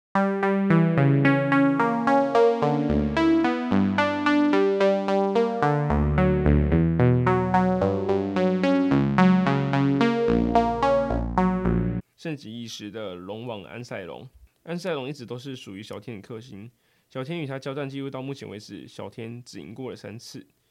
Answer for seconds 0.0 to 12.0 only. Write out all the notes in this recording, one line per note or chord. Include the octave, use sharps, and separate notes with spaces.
G3
G3
E3
C#3
C#4
C#4
A#3
C#4
A#3
D3
D2
E4
B3
G2
D4
D4
G3
G3
G3
A#3
D3
D2
F#3
D2
E2
B2
F#3
F#3
G2
G2
F#3
C#4
C#2
F#3
C#3
C#3
A#3
A#1
A#3
C#4
A#1
F#3
A#1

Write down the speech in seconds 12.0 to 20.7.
盛极一时的龙王安赛龙。安赛龙一直都是属于小天的克星，小天与他交战记录到目前为止，小天只赢过了三次。